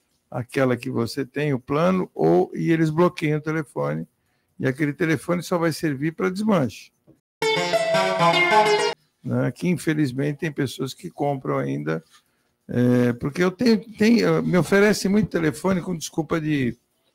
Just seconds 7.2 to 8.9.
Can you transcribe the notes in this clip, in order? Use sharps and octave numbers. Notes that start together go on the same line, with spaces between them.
A4
F3
E5
F#3
E3
F4
G#3
G#4
A#4